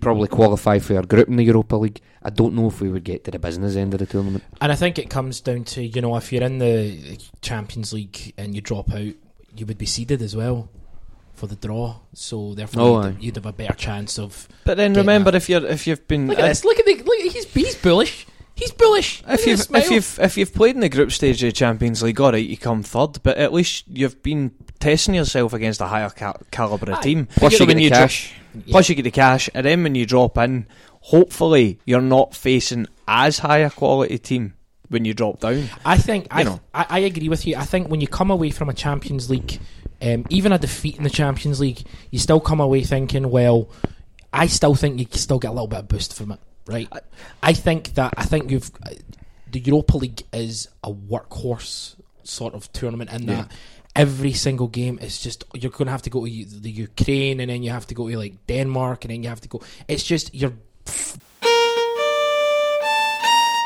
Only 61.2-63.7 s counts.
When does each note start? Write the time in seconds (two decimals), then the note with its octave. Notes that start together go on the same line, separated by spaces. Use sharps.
61.43 A#4
61.96 D5
62.82 A5
63.22 A#5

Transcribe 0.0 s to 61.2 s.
probably qualify for our group in the Europa League. I don't know if we would get to the business end of the tournament. And I think it comes down to you know if you're in the Champions League and you drop out, you would be seeded as well for the draw. So therefore, Oh, you'd, you'd have a better chance of. But then remember, that. if you're if you've been Look at this! Look at the look. He's he's bullish. He's bullish. Look If at you've if you've if you've played in the group stage of the Champions League, all right, you come third, but at least you've been testing yourself against a higher ca- caliber of team. Plus, you So get when the dro- cash. Yeah. plus you get the cash, and then when you drop in, hopefully you're not facing as high a quality team when you drop down. I think I, know. I I agree with you. I think when you come away from a Champions League, um, even a defeat in the Champions League, you still come away thinking, well, I still think you still get a little bit of boost from it, right? I, I think that I think you've uh, the Europa League is a workhorse sort of tournament in that. Every single game is just you're going to have to go to the Ukraine and then you have to go to like Denmark and then you have to go. It's just you're f-